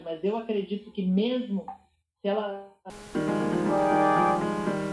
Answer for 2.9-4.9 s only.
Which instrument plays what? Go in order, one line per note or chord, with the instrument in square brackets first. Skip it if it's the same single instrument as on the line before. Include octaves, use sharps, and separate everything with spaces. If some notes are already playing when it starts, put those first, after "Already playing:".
Already playing: [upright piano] G#3
D#3 G3
F3 G#3
G3 A#3
F3 G#3
[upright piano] D#3 G3 [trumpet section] D#4 G#4 D5 G5
[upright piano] D#3 G3
F3 G#3
F3 G#3
D#3 G3